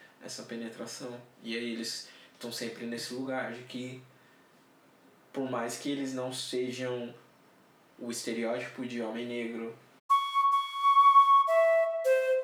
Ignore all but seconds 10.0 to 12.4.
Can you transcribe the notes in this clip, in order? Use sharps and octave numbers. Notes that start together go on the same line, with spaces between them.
C#6
C#6
E5
C5